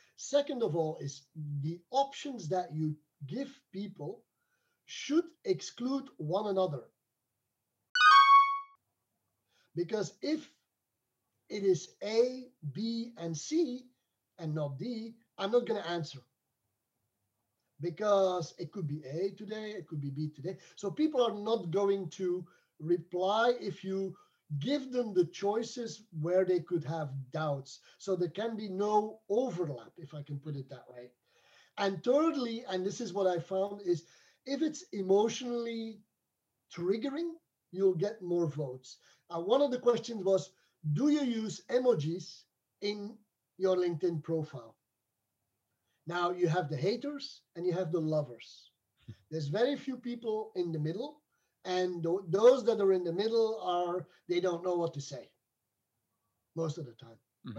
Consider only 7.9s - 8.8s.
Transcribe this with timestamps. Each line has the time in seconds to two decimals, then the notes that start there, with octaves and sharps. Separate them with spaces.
7.95 F#6
8.01 D#6
8.06 G6
8.11 C#6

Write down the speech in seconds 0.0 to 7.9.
Second of all, is the options that you give people should exclude one another.